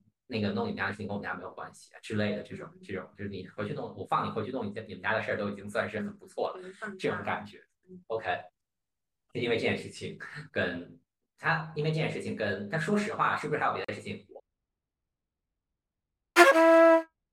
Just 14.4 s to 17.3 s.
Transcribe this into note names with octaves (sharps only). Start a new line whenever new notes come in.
F4
C#5
E4